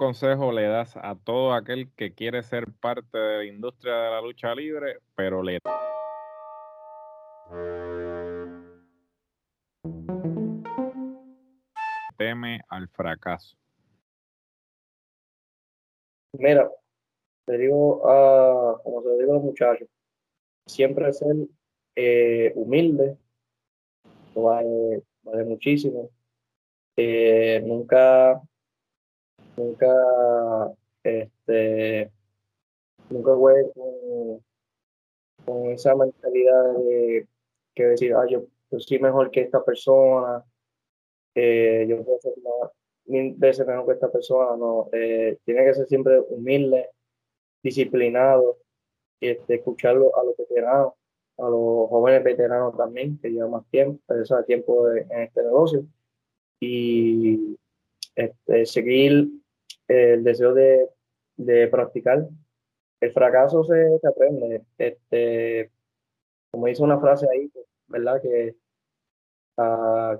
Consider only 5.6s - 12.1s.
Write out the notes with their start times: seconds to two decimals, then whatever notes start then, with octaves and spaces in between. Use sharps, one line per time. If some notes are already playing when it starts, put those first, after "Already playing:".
5.65 D#5 A5 D6
7.47 F2
9.85 E2
10.09 F#3
10.24 E3
10.37 A3
10.65 A#4
10.78 C4
11.76 A5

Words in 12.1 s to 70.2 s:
teme al fracaso? Mira, te digo, uh, como se lo digo a los muchachos, siempre ser eh, humilde, vale, vale muchísimo. Eh, nunca, nunca, este, nunca juegue con, con esa mentalidad de que decir, ah, yo, soy mejor que esta persona, eh, yo puedo ser más, mil veces mejor que esta persona, no, eh, tiene que ser siempre humilde, disciplinado, este, escucharlo a los veteranos, a los jóvenes veteranos también, que llevan más tiempo, ese tiempo de, en este negocio y este, seguir el deseo de, de, practicar. El fracaso se, aprende. Este, como dice una frase ahí, ¿verdad? Que a